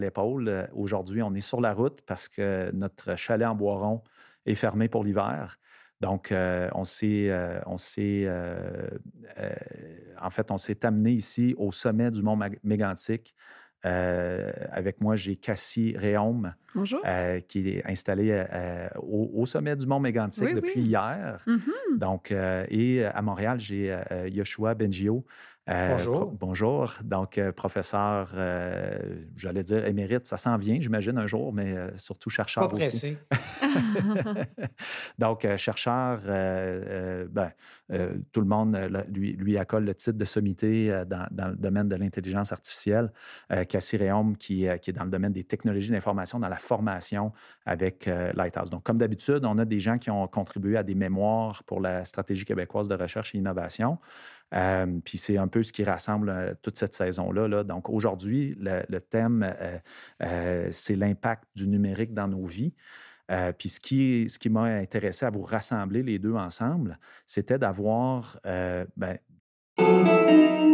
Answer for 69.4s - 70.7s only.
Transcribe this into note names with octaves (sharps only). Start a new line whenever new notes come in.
F3 F#3 A4
E4
D#4